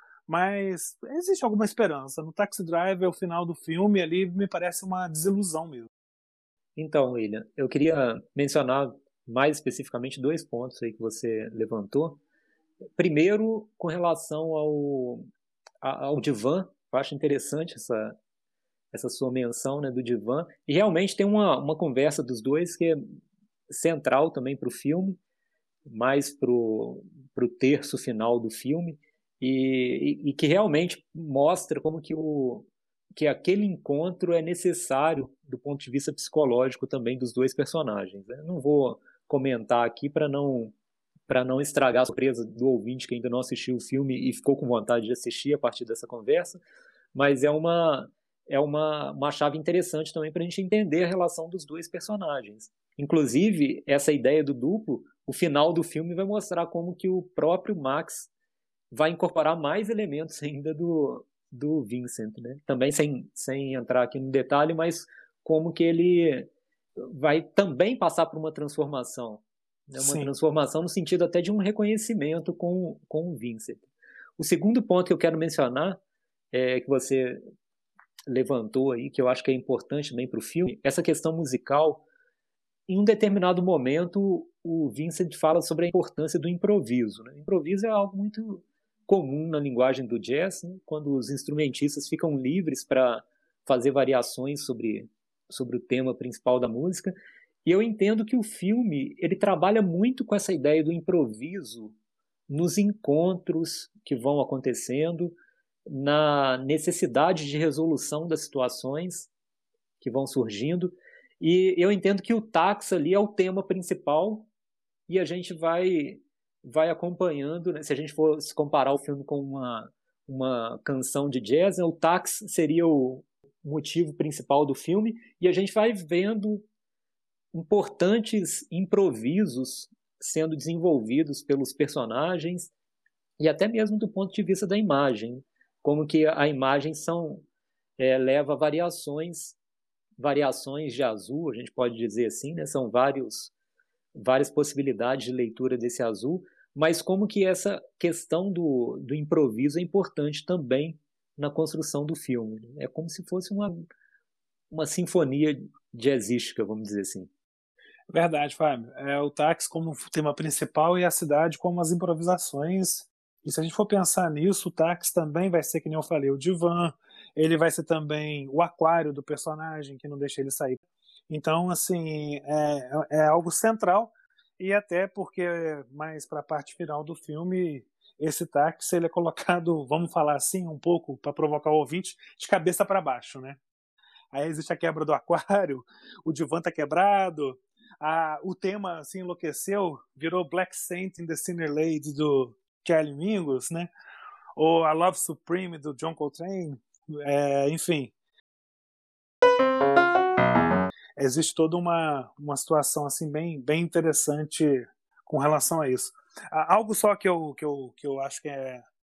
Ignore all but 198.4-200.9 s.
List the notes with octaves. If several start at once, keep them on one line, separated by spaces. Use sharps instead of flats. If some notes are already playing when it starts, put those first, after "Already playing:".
B4
C4
C#3
F4
F#4
B1
E2
F#2